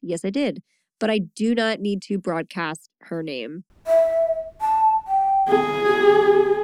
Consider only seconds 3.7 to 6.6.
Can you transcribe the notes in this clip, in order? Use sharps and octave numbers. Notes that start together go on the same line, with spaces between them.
E5
A5
G5
G#4
G4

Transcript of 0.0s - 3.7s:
Yes, I did. But I do not need to broadcast her name.